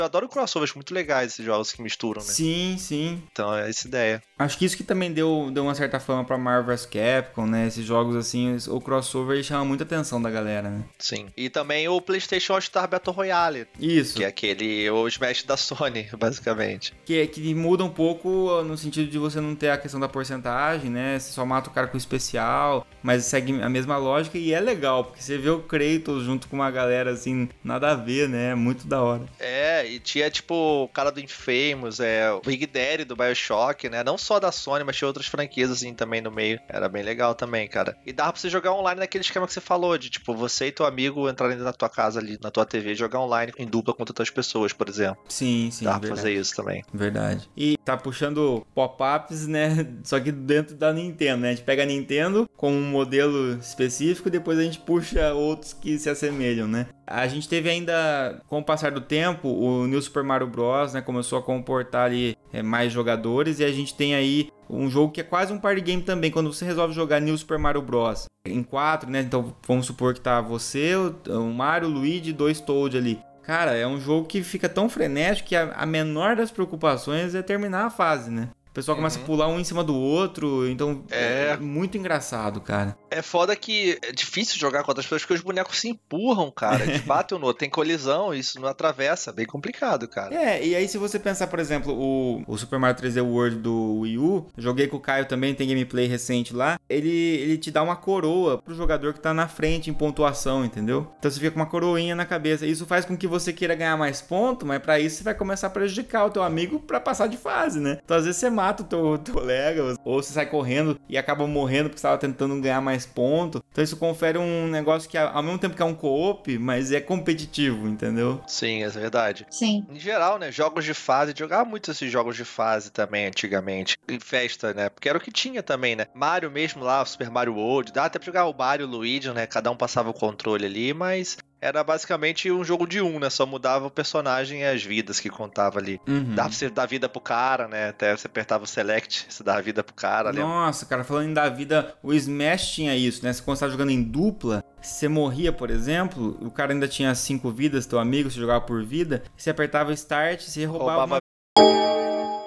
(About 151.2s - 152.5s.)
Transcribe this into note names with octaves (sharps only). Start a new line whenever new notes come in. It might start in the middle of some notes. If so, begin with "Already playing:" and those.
A3 D#4 G4 G#5